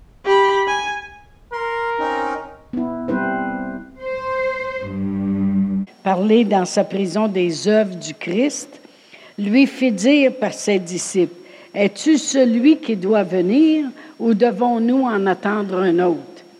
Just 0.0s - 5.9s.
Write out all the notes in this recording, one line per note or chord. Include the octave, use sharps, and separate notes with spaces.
G4 B5
G#5
A#4 C6
C4 C#4 D#4
B3 E4
G3 C4 E4 B4 C5
C5
G2